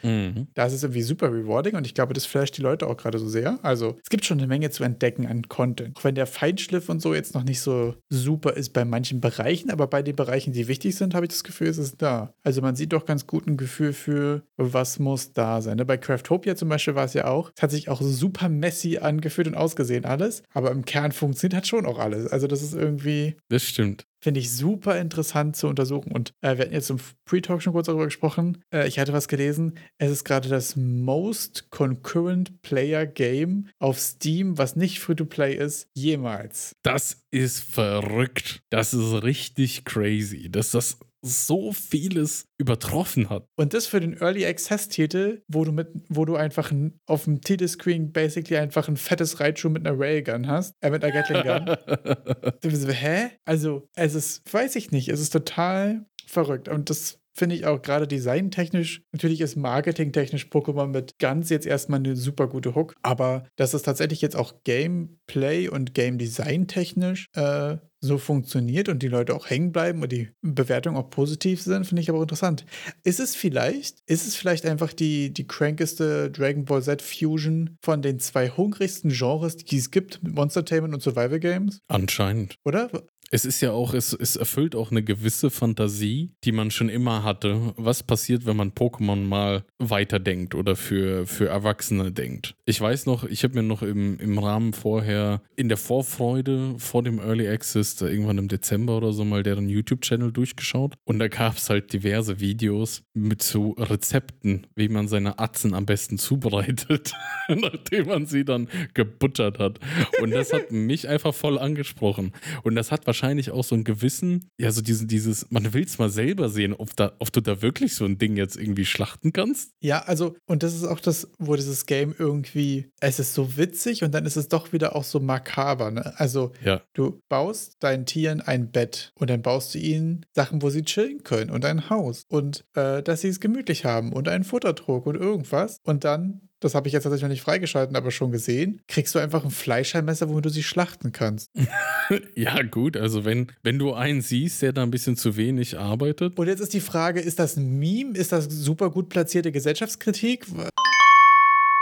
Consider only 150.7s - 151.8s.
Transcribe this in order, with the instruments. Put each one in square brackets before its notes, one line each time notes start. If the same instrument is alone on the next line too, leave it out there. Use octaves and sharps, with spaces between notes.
[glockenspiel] C6
A6
C#7
C#6